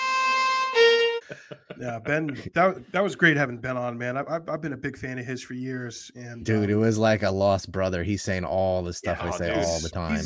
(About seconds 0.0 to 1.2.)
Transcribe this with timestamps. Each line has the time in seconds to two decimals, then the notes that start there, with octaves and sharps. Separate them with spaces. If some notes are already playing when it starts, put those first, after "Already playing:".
Already playing: C5
0.75 A#4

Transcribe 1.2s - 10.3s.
Yeah, Ben, that, that was great having Ben on, man. I, I've, I've been a big fan of his for years. And Dude, it um, was like a lost brother. He's saying all the stuff Yeah, I say dude. all the time.